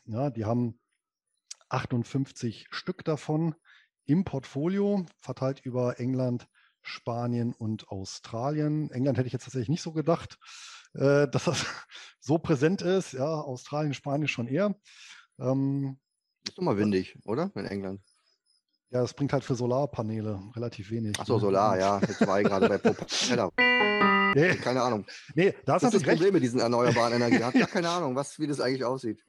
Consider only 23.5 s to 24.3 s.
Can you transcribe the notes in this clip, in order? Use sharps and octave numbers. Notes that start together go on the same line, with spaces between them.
B3 B6 D7 F7
G#3
G3 D#6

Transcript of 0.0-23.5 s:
Ja, die haben 58 Stück davon im Portfolio, verteilt über England, Spanien und Australien. England hätte ich jetzt tatsächlich nicht so gedacht, äh, dass das so präsent ist. Ja, Australien, Spanien schon eher. Ähm, ist doch mal windig, oder? In England. Ja, das bringt halt für Solarpaneele relativ wenig. Ach so, Solar, ja. Jetzt war ich gerade bei Propeller.